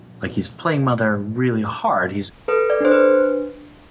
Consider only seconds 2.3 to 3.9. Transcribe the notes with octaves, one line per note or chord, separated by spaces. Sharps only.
A4 B4
D5
D4 C5
B4